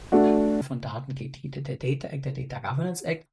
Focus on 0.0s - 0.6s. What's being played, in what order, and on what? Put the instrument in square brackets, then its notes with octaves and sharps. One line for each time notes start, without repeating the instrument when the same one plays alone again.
[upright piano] A3 D4 F#4